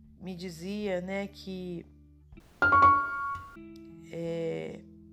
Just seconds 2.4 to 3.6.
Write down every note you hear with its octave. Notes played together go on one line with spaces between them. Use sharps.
F6
C#6
C#6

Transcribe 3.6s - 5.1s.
é,